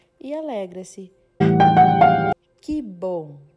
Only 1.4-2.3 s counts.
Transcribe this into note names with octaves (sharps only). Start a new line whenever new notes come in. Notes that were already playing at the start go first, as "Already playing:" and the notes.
Already playing: A2 E3 G3 F#5
G5
F#5
F5